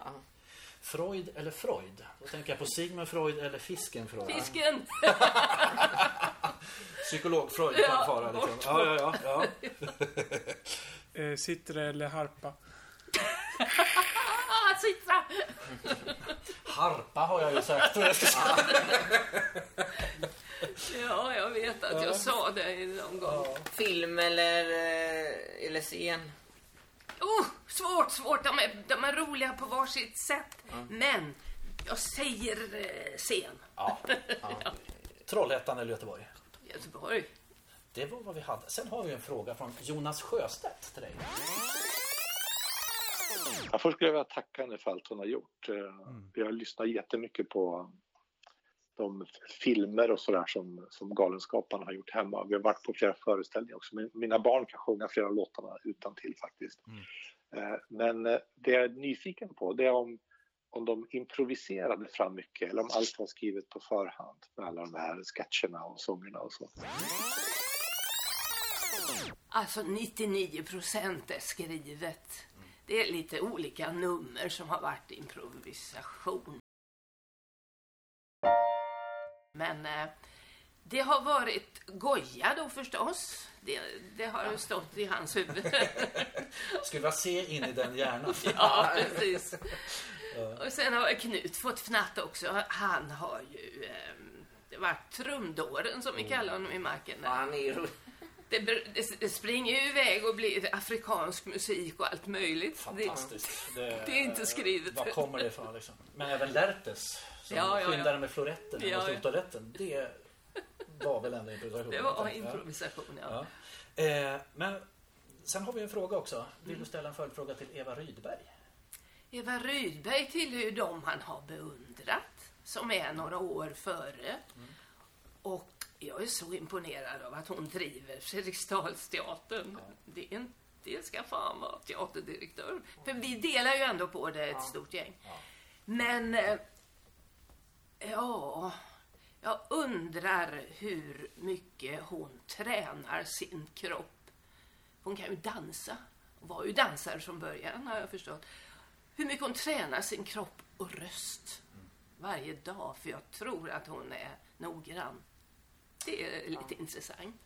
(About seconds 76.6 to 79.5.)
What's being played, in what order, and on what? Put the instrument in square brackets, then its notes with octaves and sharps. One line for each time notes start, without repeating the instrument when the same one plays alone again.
[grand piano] D5 F5 A#5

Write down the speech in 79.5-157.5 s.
Men eh, det har varit Goja då förstås. Det, det har stått i hans huvud. Skulle vilja se in i den hjärnan. ja, precis. Och sen har Knut fått fnatt också. Han har ju eh, varit trumdåren som vi kallar honom i marken. Ja, han är. Det, det, springer ju iväg och blir afrikansk musik och allt möjligt. Det, Fantastiskt. Det, det är inte skrivet. Var kommer det ifrån liksom? Men även Lertes som Ja, ja, ja. skyndade med floretten Ja, ja. på toaletten. Det var väl ändå improvisation? det var Ja. improvisation, ja. Ja. Eh, men sen har vi en fråga också. Vill du ställa en följdfråga till Eva Rydberg? Eva Rydberg tillhör ju dem han har beundrat, som är några år före. Och jag är så imponerad av att hon driver Fredriksdalsteatern. Det, är en, det ska fan vara teaterdirektör. För vi delar ju ändå på det, ett stort gäng. Men, eh, ja, jag undrar hur mycket hon tränar sin kropp. Hon kan ju dansa. Hon var ju dansare från början har jag förstått. Hur mycket hon tränar sin kropp och röst varje dag. För jag tror att hon är noggrann. Det är lite intressant.